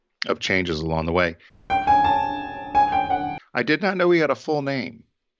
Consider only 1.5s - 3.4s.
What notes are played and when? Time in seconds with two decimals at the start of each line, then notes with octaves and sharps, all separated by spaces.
1.70 G5
1.87 G#5
2.04 A5
2.75 G#5
2.92 G5
3.10 F#5